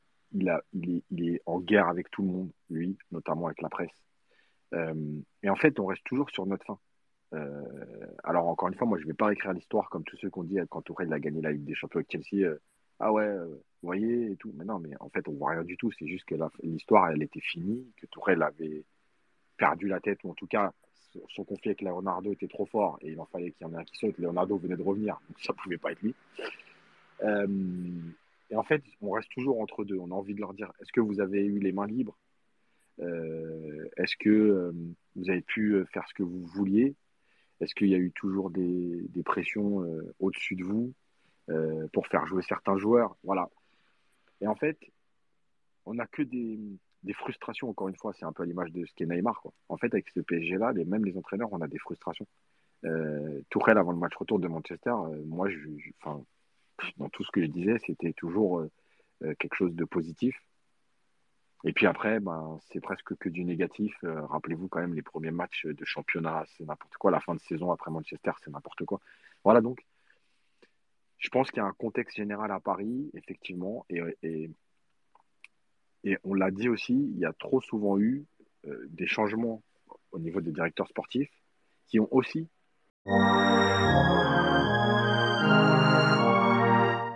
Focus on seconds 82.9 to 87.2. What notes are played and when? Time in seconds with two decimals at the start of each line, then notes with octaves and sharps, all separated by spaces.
83.05 G2 G3 A#3 A#6
83.82 D#2 C#3 F3 G#6
84.21 G6
84.59 A#2 G#3 G#6
84.98 G6
85.36 C3 D#3 G#3 F6
85.75 F6
86.13 A#2 G3 A#3 C#6
86.51 A#5